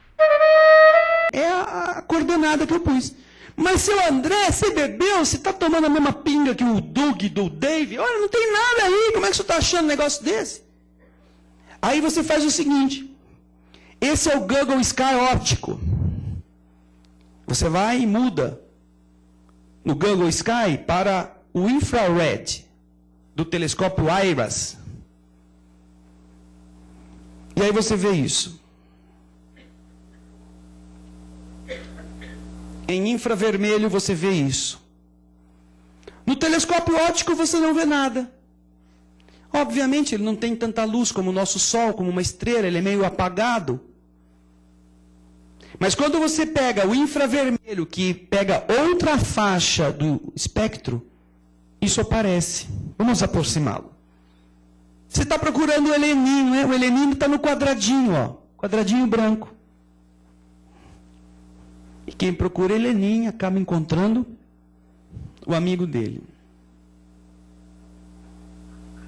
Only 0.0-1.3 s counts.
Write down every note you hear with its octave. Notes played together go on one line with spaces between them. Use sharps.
D#5
D5
D#5
E5